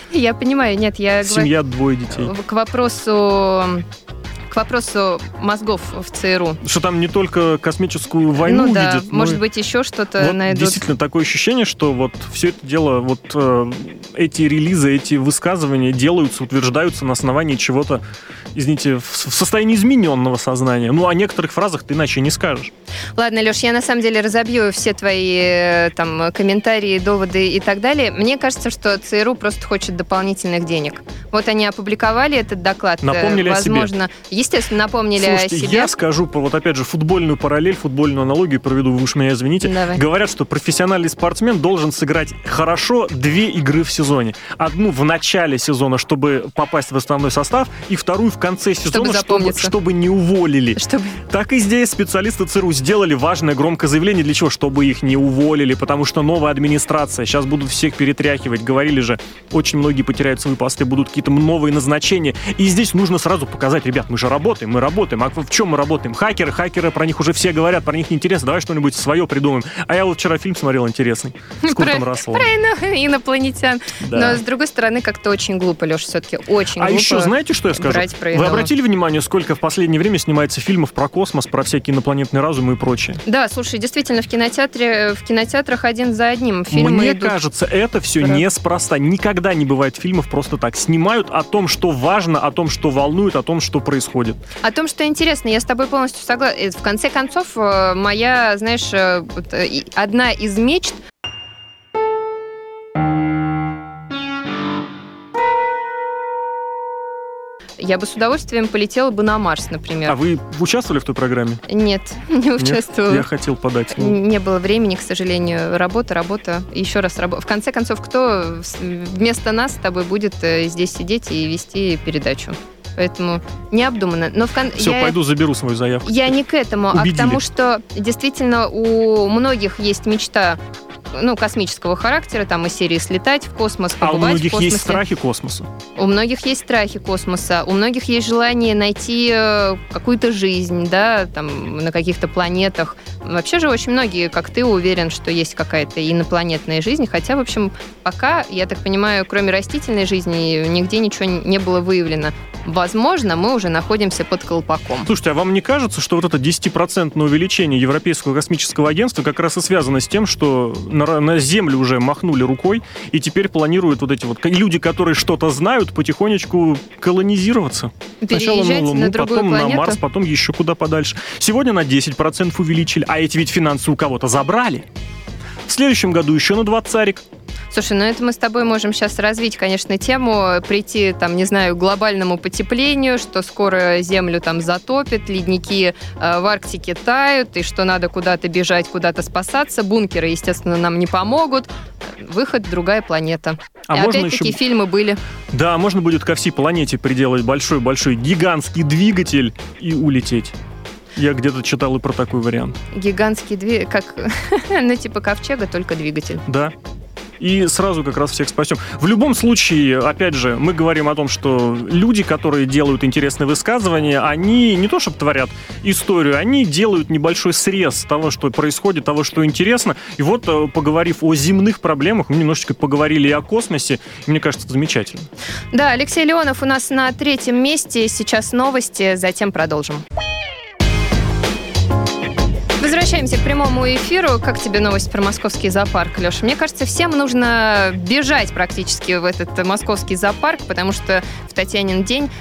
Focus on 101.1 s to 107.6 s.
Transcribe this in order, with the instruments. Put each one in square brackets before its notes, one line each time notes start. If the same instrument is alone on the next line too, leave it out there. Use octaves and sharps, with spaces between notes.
[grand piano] F7
A4
D#2
[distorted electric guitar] C#4
D3 G3
[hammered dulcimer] A#4 B4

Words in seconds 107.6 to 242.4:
я бы с удовольствием полетела бы на Марс, например. А вы участвовали в той программе? Нет, не Нет? участвовала. Я хотел подать. Ну, Не было времени, к сожалению. Работа, работа, еще раз работа. В конце концов, кто вместо нас с тобой будет э, здесь сидеть и вести передачу? Поэтому необдуманно. Но в кон... Все, я- пойду заберу свою заявку. Я не к этому, а Убедили. к тому, что действительно у многих есть мечта ну, космического характера, там из серии слетать в космос, А у побывать в многих космосе. есть страхи космоса. У многих есть страхи космоса, у многих есть желание найти э, какую-то жизнь, да, там, на каких-то планетах. Вообще же очень многие, как ты, уверен, что есть какая-то инопланетная жизнь, хотя, в общем, пока, я так понимаю, кроме растительной жизни, нигде ничего не было выявлено. Возможно, мы уже находимся под колпаком. Слушайте, а вам не кажется, что вот это 10% увеличение Европейского космического агентства как раз и связано с тем, что на, на Землю уже махнули рукой, и теперь планируют вот эти вот люди, которые что-то знают, потихонечку колонизироваться? Сначала на Луну, на потом планету. на Марс, потом еще куда подальше. Сегодня на 10% увеличили, а эти ведь финансы у кого-то забрали. В следующем году еще на 20 Слушай, ну это мы с тобой можем сейчас развить, конечно, тему, прийти, там, не знаю, к глобальному потеплению, что скоро Землю там затопит, ледники э, в Арктике тают, и что надо куда-то бежать, куда-то спасаться. Бункеры, естественно, нам не помогут. Выход другая планета. А и можно опять-таки еще- фильмы были. Да, можно будет ко всей планете приделать большой-большой гигантский двигатель и улететь. Я где-то читал и про такой вариант. Гигантский двигатель, как, ну, типа ковчега, только двигатель. Да. И сразу как раз всех спасем. В любом случае, опять же, мы говорим о том, что люди, которые делают интересные высказывания, они не то чтобы творят историю, они делают небольшой срез того, что происходит, того, что интересно. И вот, э, поговорив о земных проблемах, мы немножечко поговорили и о космосе. И мне кажется, это замечательно. Да, Алексей Леонов у нас на третьем месте. Сейчас новости, затем продолжим. Возвращаемся к прямому эфиру. Как тебе новость про московский зоопарк, Леша? Мне кажется, всем нужно бежать практически в этот московский зоопарк, потому что в Татьянин день